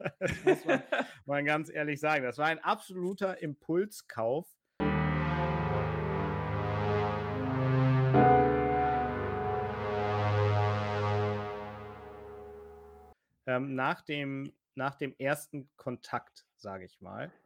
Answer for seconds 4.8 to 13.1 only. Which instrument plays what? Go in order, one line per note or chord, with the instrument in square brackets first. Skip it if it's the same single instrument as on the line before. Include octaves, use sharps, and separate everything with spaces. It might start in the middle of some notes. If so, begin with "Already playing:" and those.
Already playing: [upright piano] D#2 D3 G3
[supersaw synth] F3
G#2
G2
G#2
C3
[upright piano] D2 D3 G#3 B3
[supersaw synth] B2
G2
G#2
G#2